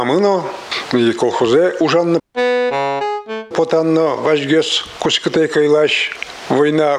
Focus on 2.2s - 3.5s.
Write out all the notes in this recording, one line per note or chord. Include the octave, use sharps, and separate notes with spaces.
B3
C#3
G#4
A3